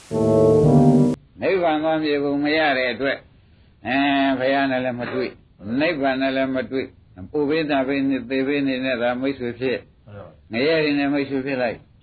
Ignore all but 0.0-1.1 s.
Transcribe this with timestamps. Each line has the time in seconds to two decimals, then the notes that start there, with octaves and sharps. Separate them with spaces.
0.11 D#2 A2 A3
0.63 D3 G3 A#3 B3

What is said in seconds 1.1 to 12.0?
နိဗ္ဗာန်သွားမြေပုံမရတဲ့အတွက်အဲဖရာနဲ့လည်းမတွေ့နိဗ္ဗာန်နဲ့လည်းမတွေ့ပုဗ္ဗေဒဘိနေသေဘိနေနဲ့ဒါမိတ်ဆွေဖြစ်ငရဲတွေနဲ့မိတ်ဆွေဖြစ်လိုက်ဟမ်